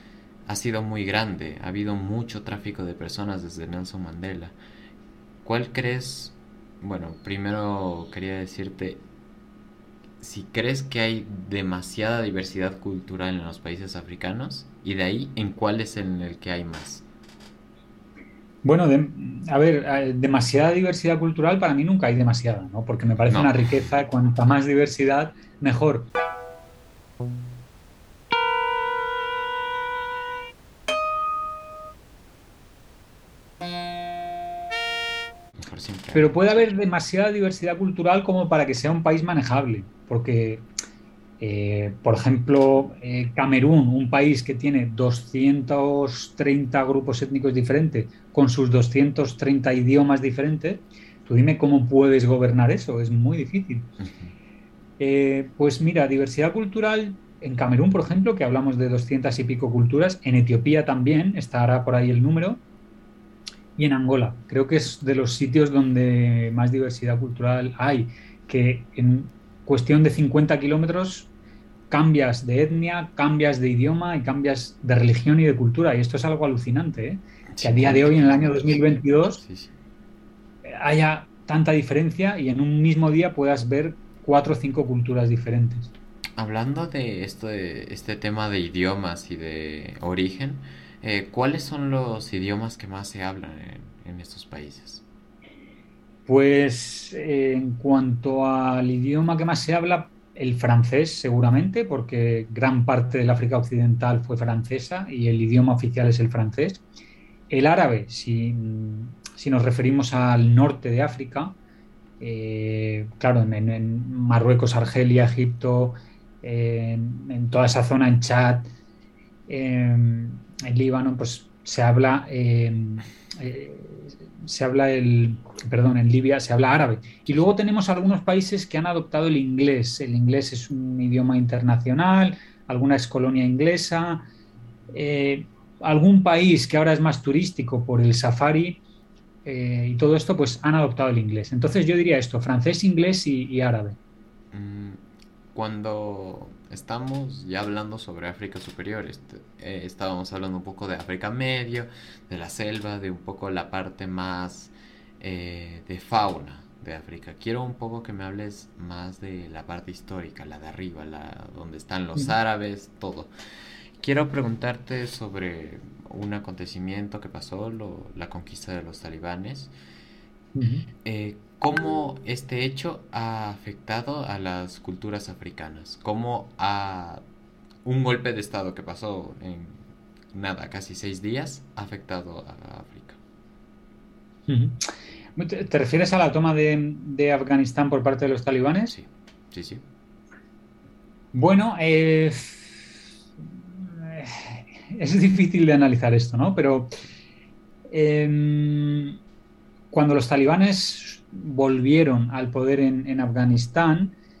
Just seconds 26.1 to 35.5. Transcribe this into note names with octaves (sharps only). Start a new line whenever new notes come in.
B4 E5 F#5 G#5 D6
B2
A#4 B4
D#5
F3
A#4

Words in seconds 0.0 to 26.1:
ha sido muy grande, ha habido mucho tráfico de personas desde Nelson Mandela. ¿Cuál crees? Bueno, primero quería decirte, si crees que hay demasiada diversidad cultural en los países africanos y de ahí en cuál es en el que hay más. Bueno, a ver, demasiada diversidad cultural para mí nunca hay demasiada, ¿no? Porque me parece una riqueza, cuanta más diversidad, mejor.